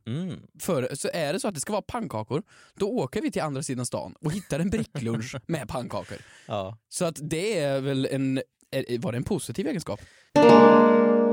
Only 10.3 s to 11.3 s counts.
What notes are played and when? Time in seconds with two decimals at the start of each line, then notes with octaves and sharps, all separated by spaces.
10.36 D4
10.42 A#3
10.49 G#3